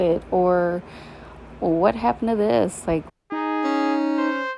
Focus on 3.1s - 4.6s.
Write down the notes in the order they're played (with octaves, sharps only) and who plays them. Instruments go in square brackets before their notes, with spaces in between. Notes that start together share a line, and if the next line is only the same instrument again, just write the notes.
[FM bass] D#4 [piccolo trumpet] G#4
[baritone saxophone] C#4
[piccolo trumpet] C5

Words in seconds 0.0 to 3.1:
it?" or what happened to this? Like,